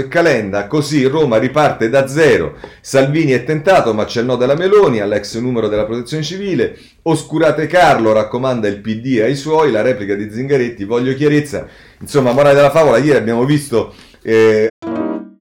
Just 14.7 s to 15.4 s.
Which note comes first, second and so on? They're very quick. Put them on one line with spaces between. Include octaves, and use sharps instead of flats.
E4 A#3 C#4 D#4 G3